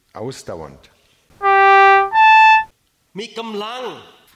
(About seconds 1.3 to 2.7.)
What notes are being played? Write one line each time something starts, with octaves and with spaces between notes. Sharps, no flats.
G4
A5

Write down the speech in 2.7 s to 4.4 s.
มีกำลัง